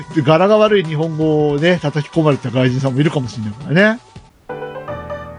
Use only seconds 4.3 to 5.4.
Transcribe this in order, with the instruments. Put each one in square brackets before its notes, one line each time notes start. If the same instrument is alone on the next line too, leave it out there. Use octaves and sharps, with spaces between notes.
[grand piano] D3 A3 D4 G4 [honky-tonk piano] B4
[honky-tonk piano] B4
C5
[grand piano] E2 B2 A3 [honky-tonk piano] D5
[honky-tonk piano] D5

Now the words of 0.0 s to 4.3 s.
柄が悪い日本語をね、叩き込まれた外人さんもいるかもしれないからね。